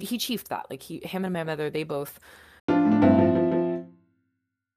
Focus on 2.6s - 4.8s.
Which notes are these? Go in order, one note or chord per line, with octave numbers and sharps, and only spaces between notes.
F3 D4 F4
A2
D4
G2 C4 E4
F3
F3
F3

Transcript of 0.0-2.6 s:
He chiefed that. Like he, him and my mother, they both